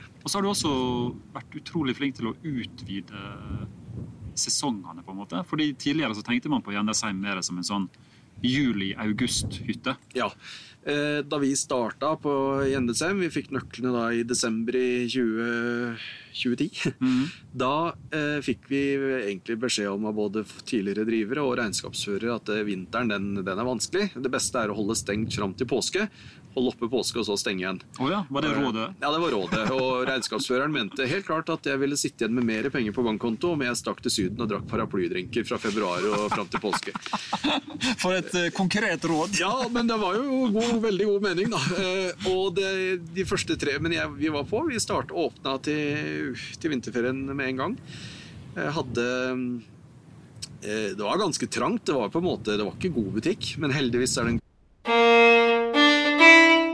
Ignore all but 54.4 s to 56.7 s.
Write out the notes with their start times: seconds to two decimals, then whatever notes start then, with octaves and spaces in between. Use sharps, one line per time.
54.86 A#3
55.74 D4
56.19 E4